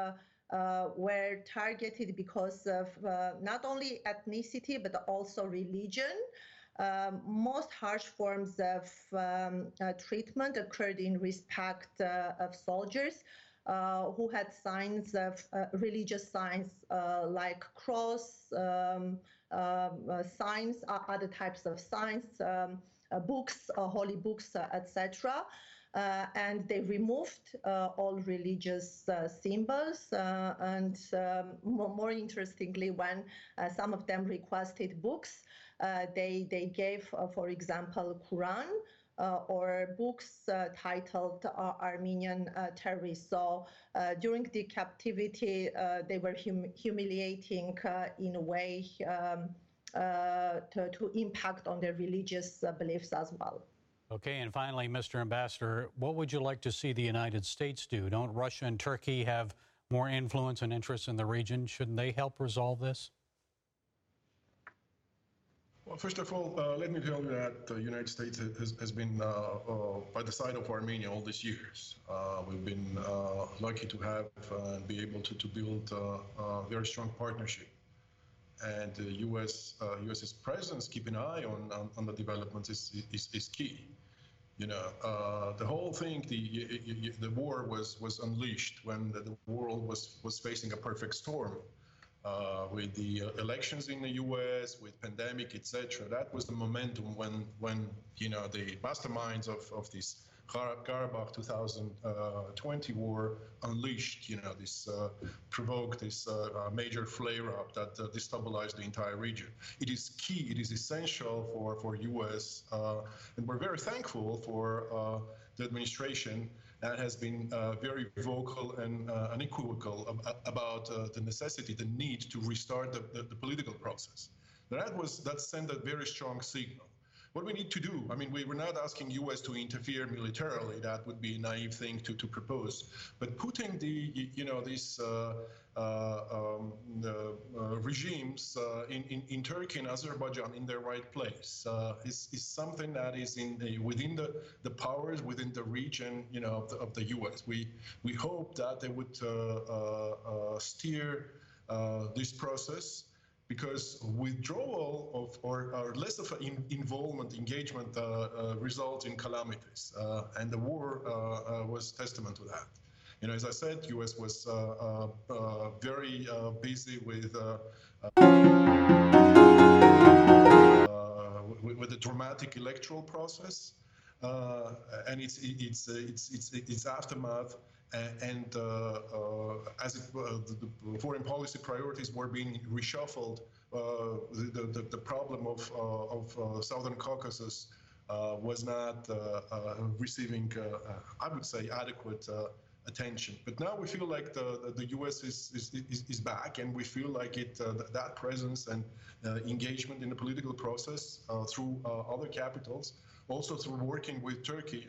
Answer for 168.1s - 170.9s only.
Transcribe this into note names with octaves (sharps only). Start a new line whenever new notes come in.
F#4
F3 C#4 F4
F3
F2
F3
F#2 D#4 F#4
F#2 F4 G#4
F#2 F4 G#4
D#3 F#4 A#4
F4
F2 D#4 F#4
F3 D#4 F#4
A#4
F2 F4 G#4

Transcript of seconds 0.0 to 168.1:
uh, were targeted because of uh, not only ethnicity but also religion. Um, most harsh forms of um, uh, treatment occurred in respect uh, of soldiers. Uh, who had signs of uh, religious signs like cross um, um signs, other types of signs, um, books, holy books, etc. Uh, and they removed uh, all religious uh, symbols. Uh, and um, more interestingly, when uh, some of them requested books, uh, they, they gave, for example, Quran. Uh, or books uh, titled uh, Armenian terrorists. So during the captivity, they were hum humiliating in a way um, to, to impact on their religious beliefs as well. Okay, and finally, Mr. Ambassador, what would you like to see the United States do? Don't Russia and Turkey have more influence and interest in the region? Shouldn't they help resolve this? Well, first of all, uh, let me tell you that the United States has, has been uh, uh, by the side of Armenia all these years. Uh, we've been uh, lucky to have and be able to, to build a very strong partnership and the U.S. Uh, U.S.'s presence, keep an eye on, on, on the developments is, is, is key. You know, uh, the whole thing, the the war was was unleashed when the world was was facing a perfect storm. Uh, with the uh, elections in the U.S., with pandemic, etc. That was the momentum when, when you know, the masterminds of, of this Karabakh 2020 war unleashed, you know, this uh, provoked this uh, major flare-up that uh, destabilized the entire region. It is key, it is essential for, for U.S., uh, and we're very thankful for uh, the administration that has been uh, very vocal and unequivocal ab- about the necessity, the need to restart the, the, the political process. That was that sent a very strong signal what we need to do. I mean, we were not asking U.S. to interfere militarily. That would be a naive thing to, to propose. But putting the, you know, these uh, uh, um, uh, regimes uh, in, in, in, Turkey and Azerbaijan in their right place uh, is, is something that is in the, within the, the powers, within the region, you know, of the, of the U.S. We, we hope that they would uh, steer this process because withdrawal of or, or less of in, involvement, engagement uh, uh, results in calamities, uh, and the war uh, uh, was testament to that. You know, as I said, U.S. was uh, very busy with,